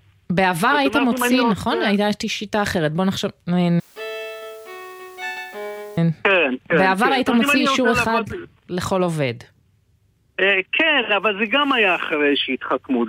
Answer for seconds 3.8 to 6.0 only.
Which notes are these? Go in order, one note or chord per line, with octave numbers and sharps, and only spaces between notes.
A4 E5
F#4
F#5 A5
G#3